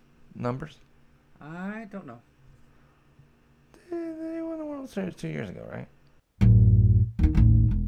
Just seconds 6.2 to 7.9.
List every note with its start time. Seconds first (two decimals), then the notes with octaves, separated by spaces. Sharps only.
6.41 A1 F#2
7.19 D#2 D#3
7.35 A1 D#2
7.71 E1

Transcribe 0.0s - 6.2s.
numbers? I don't know. They, they won the World Series two years ago, right?